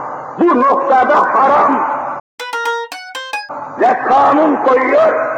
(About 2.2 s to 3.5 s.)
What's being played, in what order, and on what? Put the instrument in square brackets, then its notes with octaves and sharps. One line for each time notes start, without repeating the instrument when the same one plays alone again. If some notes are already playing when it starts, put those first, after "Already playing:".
[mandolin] B4
A#4
A#4
F#5
C5
G#5